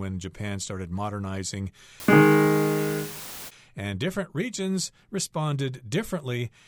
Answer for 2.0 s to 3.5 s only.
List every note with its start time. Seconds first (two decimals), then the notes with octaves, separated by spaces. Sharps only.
2.08 D#3 G#3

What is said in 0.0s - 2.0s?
when Japan started modernizing